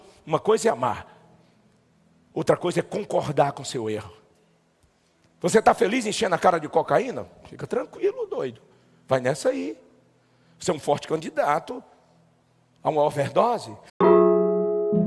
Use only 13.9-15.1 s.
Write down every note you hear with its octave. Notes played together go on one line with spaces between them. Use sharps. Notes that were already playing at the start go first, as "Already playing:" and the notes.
F#3 F4 G4 G#4 E5
F3 G#3